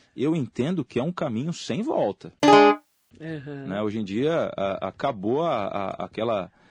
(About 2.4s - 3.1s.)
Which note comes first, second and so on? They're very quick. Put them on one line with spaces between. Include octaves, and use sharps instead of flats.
D4 G#4 G#3